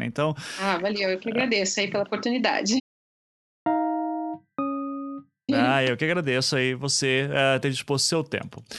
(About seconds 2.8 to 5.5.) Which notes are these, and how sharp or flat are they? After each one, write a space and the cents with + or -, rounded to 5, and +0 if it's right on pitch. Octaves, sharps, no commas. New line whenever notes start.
D#4 +30 F5 +0 A#5 +0
C#4 +0 D#6 -5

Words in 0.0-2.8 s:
Então. Ah, valeu. Eu que agradeço aí pela oportunidade.